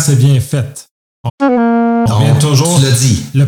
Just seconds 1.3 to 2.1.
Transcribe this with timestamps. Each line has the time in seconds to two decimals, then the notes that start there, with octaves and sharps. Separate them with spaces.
1.41 C#4
1.49 B3
1.57 A#3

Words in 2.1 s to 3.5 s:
revient toujours. Tu dit. Le